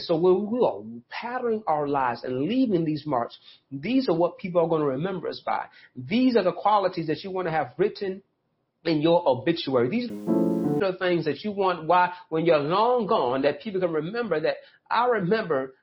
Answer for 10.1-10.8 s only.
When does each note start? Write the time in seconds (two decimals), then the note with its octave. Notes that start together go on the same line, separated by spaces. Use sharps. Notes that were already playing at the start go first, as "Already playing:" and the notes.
Already playing: G#2
10.27 F3 A3 C#4 E4
10.64 D3